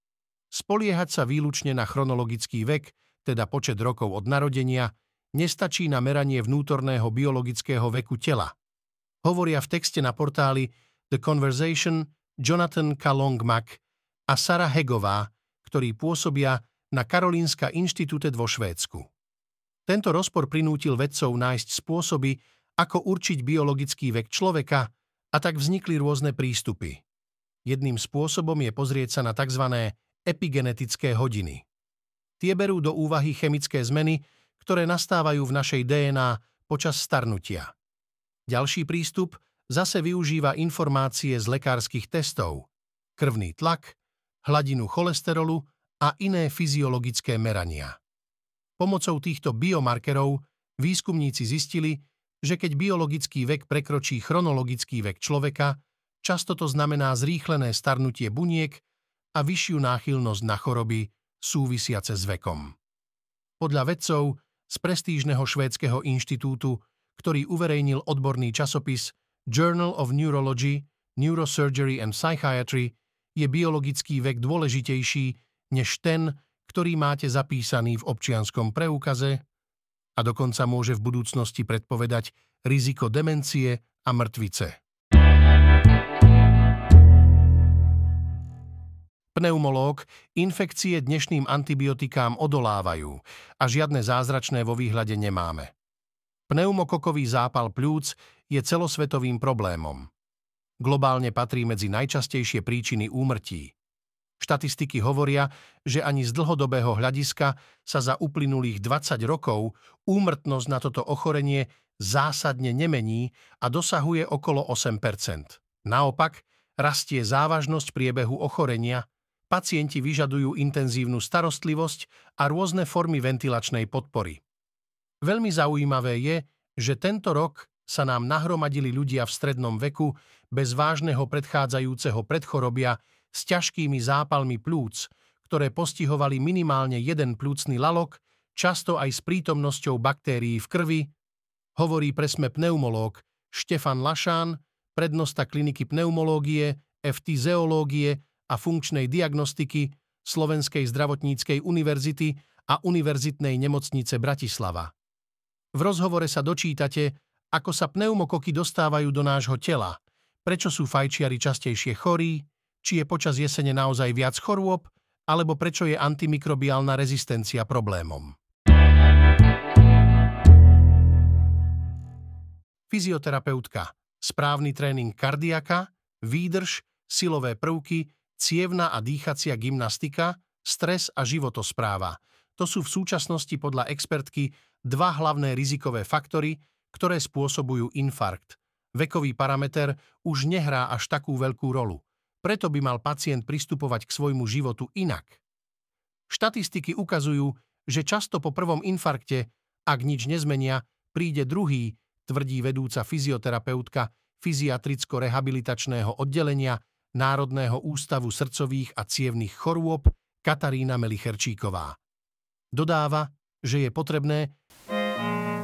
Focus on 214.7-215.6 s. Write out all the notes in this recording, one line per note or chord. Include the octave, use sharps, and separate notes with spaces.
G#3 F4 C5 D#5
A#2 F3 G#3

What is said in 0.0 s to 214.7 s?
Spoliehať sa výlučne na chronologický vek, teda počet rokov od narodenia, nestačí na meranie vnútorného biologického veku tela. Hovoria v texte na portáli The Conversation Jonathan Kalongmak a Sara Hegová, ktorí pôsobia na Karolínska inštitúte vo Švédsku. Tento rozpor prinútil vedcov nájsť spôsoby, ako určiť biologický vek človeka a tak vznikli rôzne prístupy. Jedným spôsobom je pozrieť sa na tzv. epigenetické hodiny. Tie berú do úvahy chemické zmeny, ktoré nastávajú v našej DNA počas starnutia. Ďalší prístup zase využíva informácie z lekárskych testov, krvný tlak, hladinu cholesterolu a iné fyziologické merania. Pomocou týchto biomarkerov výskumníci zistili, že keď biologický vek prekročí chronologický vek človeka, často to znamená zrýchlené starnutie buniek a vyššiu náchylnosť na choroby súvisiace s vekom. Podľa vedcov z prestížneho švédskeho inštitútu, ktorý uverejnil odborný časopis Journal of Neurology, Neurosurgery and Psychiatry je biologický vek dôležitejší než ten, ktorý máte zapísaný v občianskom preukaze a dokonca môže v budúcnosti predpovedať riziko demencie a mŕtvice. Pneumológ, infekcie dnešným antibiotikám odolávajú a žiadne zázračné vo výhľade nemáme. Pneumokokový zápal pľúc je celosvetovým problémom. Globálne patrí medzi najčastejšie príčiny úmrtí. Štatistiky hovoria, že ani z dlhodobého hľadiska sa za uplynulých 20 rokov úmrtnosť na toto ochorenie zásadne nemení a dosahuje okolo 8% Naopak, rastie závažnosť priebehu ochorenia, pacienti vyžadujú intenzívnu starostlivosť a rôzne formy ventilačnej podpory. Veľmi zaujímavé je, že tento rok sa nám nahromadili ľudia v strednom veku bez vážneho predchádzajúceho predchorobia s ťažkými zápalmi plúc, ktoré postihovali minimálne jeden plúcny lalok, často aj s prítomnosťou baktérií v krvi, hovorí presme pneumológ Štefan Lašán, prednosta kliniky pneumológie, eftizeológie a funkčnej diagnostiky Slovenskej zdravotníckej univerzity a Univerzitnej nemocnice Bratislava. V rozhovore sa dočítate, ako sa pneumokoky dostávajú do nášho tela, prečo sú fajčiari častejšie chorí, či je počas jesene naozaj viac chorôb alebo prečo je antimikrobiálna rezistencia problémom. Fyzioterapeutka, správny tréning kardiaka, výdrž, silové prvky, cievna a dýchacia gymnastika, stres a životospráva. To sú v súčasnosti podľa expertky dva hlavné rizikové faktory, ktoré spôsobujú infarkt. Vekový parameter už nehrá až takú veľkú rolu. Preto by mal pacient pristupovať k svojmu životu inak. Štatistiky ukazujú, že často po prvom infarkte, ak nič nezmenia, príde druhý, tvrdí vedúca fyzioterapeutka fyziatricko-rehabilitačného oddelenia Národného ústavu srdcových a cievných chorôb Katarína Melicherčíková. Dodáva, že je potrebné,